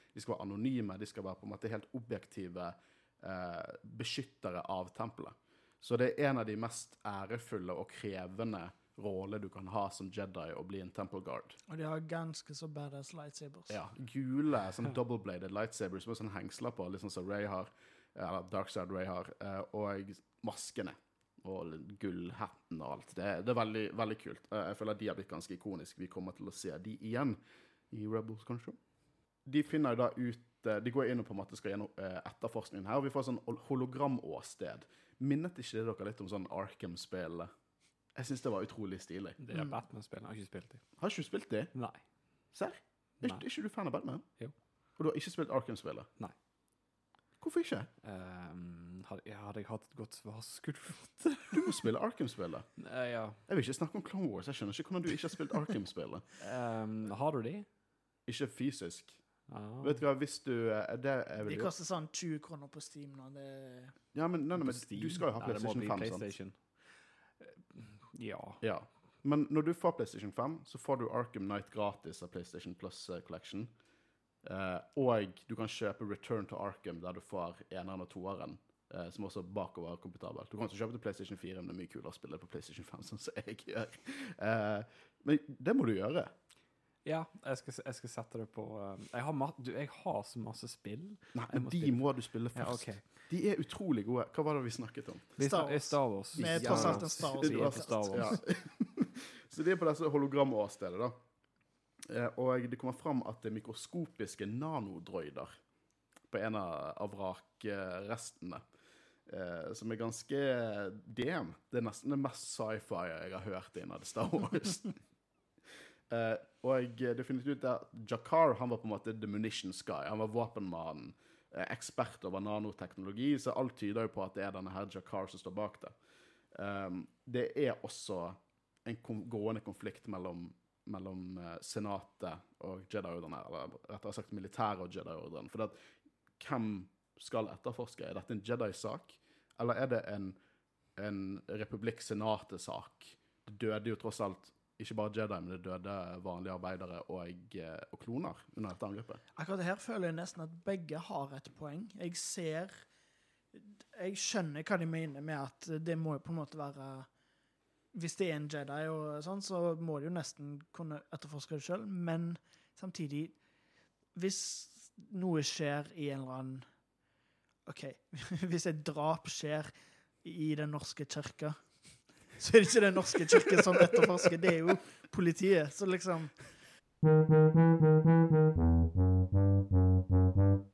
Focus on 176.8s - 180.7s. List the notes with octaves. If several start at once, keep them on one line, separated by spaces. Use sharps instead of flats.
D#3
D#3
E3
D#3
E3
D#3
E2
F#2
G2
F#2
F#2
G2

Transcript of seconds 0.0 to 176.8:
de skal være anonyme, de skal være på en måte helt objektive eh, beskyttere av tempelet. Så det er en av de mest ærefulle og krevende roller du kan ha som Jedi og bli en temple guard. Og de har ganske så badass lightsabers. Ja, Gule sånn double-bladed lightsabers med sånn hengsler på, litt sånn som Ray har, eller Darkside Ray har, eh, og maskene. Og gullhatten og alt. Det, det er veldig, veldig kult. Eh, Jeg føler de har blitt ganske ikoniske. Vi kommer til å se de igjen i Rebels, kanskje. De finner da ut eh, De går inn og på en måte skal gjennom eh, etterforskningen her, og vi får sånn hol- hologramåsted. Minnet ikke det dere litt om sånn Arkham-spillet? Jeg syns det var utrolig stilig. Det er Batman-spillet. Jeg har ikke spilt det. Har ikke du spilt det? Nei. Serr? Er, er ikke du fan av Batman? Jo. Og du har ikke spilt Arkham-spillet? Nei. Hvorfor ikke? Um, hadde, ja, hadde jeg hatt et godt svar, skulle du fått Du må spille Arkham-spillet. Uh, Ja. Jeg vil ikke snakke om Clone Wars. Jeg skjønner ikke hvordan du ikke har spilt Arkham-spillet. Um, har du de? Ikke fysisk. Ah. Vet du hva, hvis du eh, Det er De koster sånn 20 kroner på Steam nå. Det Ja, men, nei, nei, men Steam? du skal jo ha det PlayStation nei, 5. PlayStation. Eh, Ja. Ja. Men når du får PlayStation 5, så får du Arkham Knight gratis av PlayStation Plus Collection. Eh, og du kan kjøpe Return to Arkham, der du får eneren og toeren. eh, som også er bakoverkompatibelt. Du kan også kjøpe til PlayStation 4, men det er mye kulere å spille på PlayStation 5, sånn som jeg gjør. Eh, men det må du gjøre. Ja, jeg skal, jeg skal sette det på jeg, har ma du, jeg har så masse spill. Nei, men må de spille. må du spille Ja, først. De er utrolig gode. Hva var det vi snakket om? Star Wars. Star Wars. Vi er tross alt en Star Wars-podcast. Star Wars. Ja. Så de er på disse hologramåstedet, da. Eh, Og det kommer fram at det er mikroskopiske nanodroider på en av vrakrestene. Eh, som er ganske DM. Det er nesten det mest sci-fi jeg har hørt innad Star Wars. Eh, og det finnes ut at Jakar han var på en måte the munitions guy. Han var våpenmannen, eh, ekspert over nanoteknologi, så alt tyder jo på at det er denne her Jakar som står bak det. Um, det er også en kom gående konflikt mellom, mellom eh, senatet og Jedi-ordren her, eller rettere sagt militæret og Jedi-ordren. For at, hvem skal etterforske? Er dette en Jedi-sak, eller er det en, en republikk-senatet-sak? Det døde jo tross alt ikke bare Jedi, men det døde vanlige arbeidere og, eh, og kloner under dette angrepet. Akkurat her føler jeg nesten at begge har et poeng. Jeg ser Jeg skjønner hva de mener med at det må jo på en måte være Hvis det er en Jedi, og sånn, så må de jo nesten kunne etterforske det sjøl, men samtidig Hvis noe skjer i en eller annen OK, hvis et drap skjer i Den norske kirke, så er det ikke Den norske kirke som etterforsker, det er jo politiet. Så liksom